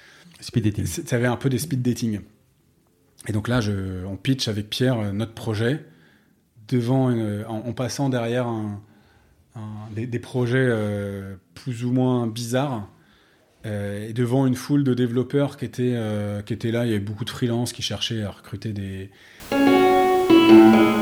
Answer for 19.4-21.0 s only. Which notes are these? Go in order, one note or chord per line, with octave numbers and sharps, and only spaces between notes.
C#4
F#4
E4
A2
G#3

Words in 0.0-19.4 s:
Speed dating. tu avais un peu des speed dating. Et donc là, je, on pitch avec Pierre euh, notre projet devant une- en, en passant derrière un, un- des, des projets euh, plus ou moins bizarres euh, et devant une foule de développeurs qui étaient, euh, qui étaient là. Il y avait beaucoup de freelances qui cherchaient à recruter des,